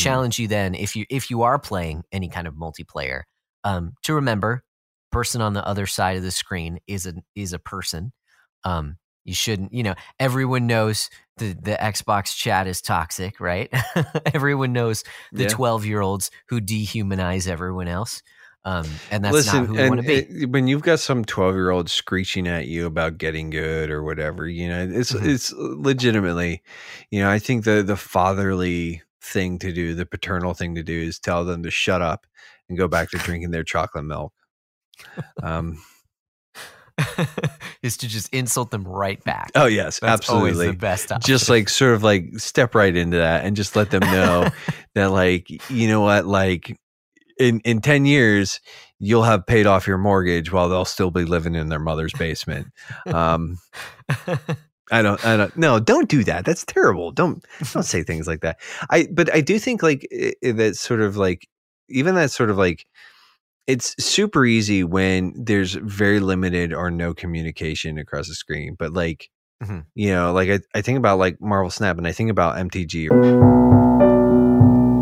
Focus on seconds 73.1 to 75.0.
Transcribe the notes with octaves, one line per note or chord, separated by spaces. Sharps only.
B2 B4
B1
B1
F#3 D5
B2
B1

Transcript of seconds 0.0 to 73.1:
challenge you then if you if you are playing any kind of multiplayer, um, to remember, person on the other side of the screen is a is a person. Um, you shouldn't, you know, everyone knows the the Xbox chat is toxic, right? everyone knows the Yeah. twelve year olds who dehumanize everyone else, um, and that's Listen, not who we want to be. it- when you've got some twelve year old screeching at you about getting good or whatever, you know, it's Mhm. it's legitimately, you know, I think the the fatherly thing to do, the paternal thing to do, is tell them to shut up and go back to drinking their chocolate milk. Um, is to just insult them right back. oh yes, That's absolutely. the best. Option. just like sort of like step right into that and just let them know that like you know what like in in 10 years you'll have paid off your mortgage while they'll still be living in their mother's basement. Um i don't i don't no don't do that. That's terrible. Don't don't say things like that. I but i do think like that sort of like even that sort of like it's super easy when there's very limited or no communication across the screen but like Mhm. you know like I, I think about like marvel snap and i think about mtg